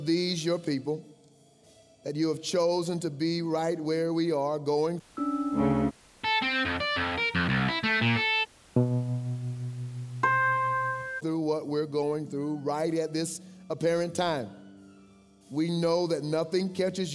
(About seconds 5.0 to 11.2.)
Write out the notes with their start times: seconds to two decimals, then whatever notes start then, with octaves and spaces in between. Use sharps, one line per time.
5.17 C#4 D4 E6
5.54 D2 C#3
6.24 A4
6.42 C4
6.65 F2
6.80 D5
6.96 F2
7.18 A#4
7.35 F2
7.49 C2
7.68 E4
7.84 A3
8.01 A#2
8.16 A4
8.76 B2
10.23 C5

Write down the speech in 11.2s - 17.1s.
through what we're going through, right at this apparent time. We know that nothing catches